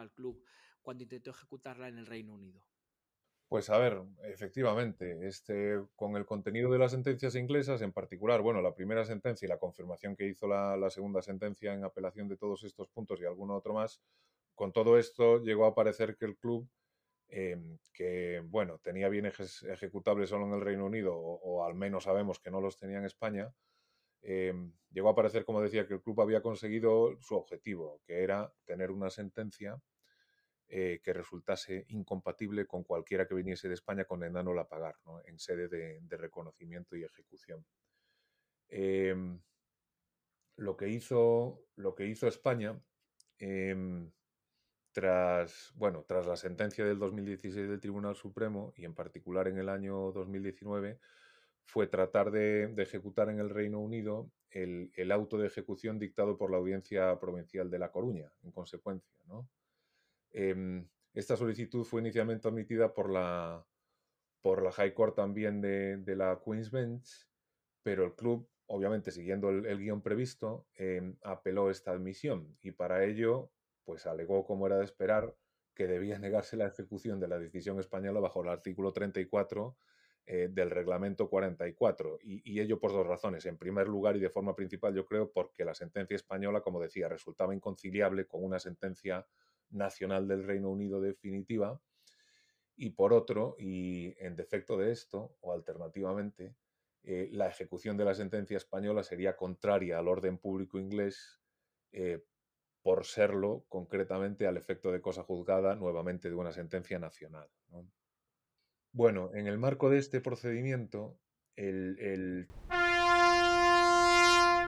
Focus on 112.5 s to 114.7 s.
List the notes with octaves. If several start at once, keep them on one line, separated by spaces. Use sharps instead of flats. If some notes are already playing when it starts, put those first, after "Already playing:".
F4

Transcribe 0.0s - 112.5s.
al club cuando intentó ejecutarla en el Reino Unido. Pues a ver, efectivamente, este, con el contenido de las sentencias inglesas, en particular, bueno, la primera sentencia y la confirmación que hizo la, la segunda sentencia en apelación de todos estos puntos y alguno otro más, con todo esto llegó a parecer que el club Em, que, bueno, tenía bienes ejecutables solo en el Reino Unido, o, al menos sabemos que no los tenía en España, em, llegó a parecer, como decía, que el club había conseguido su objetivo, que era tener una sentencia eh, que resultase incompatible con cualquiera que viniese de España condenándolo a pagar, en sede de, reconocimiento y ejecución. Em, lo, que hizo, lo que hizo España tras, bueno, tras la sentencia del 2016 del Tribunal Supremo y en particular en el año 2019, fue tratar de, ejecutar en el Reino Unido el, auto de ejecución dictado por la Audiencia Provincial de La Coruña, en consecuencia. Em, esta solicitud fue inicialmente admitida por la, por la High Court también de, la Queen's Bench, pero el club, obviamente siguiendo el, guion previsto, em, apeló esta admisión y para ello pues alegó, como era de esperar, que debía negarse la ejecución de la decisión española bajo el artículo 34 eh, del reglamento 44. Y, ello por dos razones. En primer lugar y de forma principal, yo creo, porque la sentencia española, como decía, resultaba inconciliable con una sentencia nacional del Reino Unido definitiva. Y por otro, y en defecto de esto, o alternativamente, eh, la ejecución de la sentencia española sería contraria al orden público inglés eh, por serlo concretamente al efecto de cosa juzgada nuevamente de una sentencia nacional. Bueno, en el marco de este procedimiento, el,